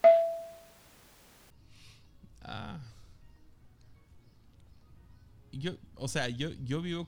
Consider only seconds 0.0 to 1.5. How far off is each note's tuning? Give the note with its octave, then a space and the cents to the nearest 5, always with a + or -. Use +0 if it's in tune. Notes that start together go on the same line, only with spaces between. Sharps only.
E5 +15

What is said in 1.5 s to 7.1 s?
Ah. Yo, o sea, yo, yo vivo